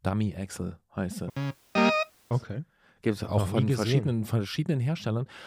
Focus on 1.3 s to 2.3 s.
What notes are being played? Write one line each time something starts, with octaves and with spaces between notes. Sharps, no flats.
C#3
G3 A#3 D#5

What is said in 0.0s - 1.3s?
Dummy Axle heißt das.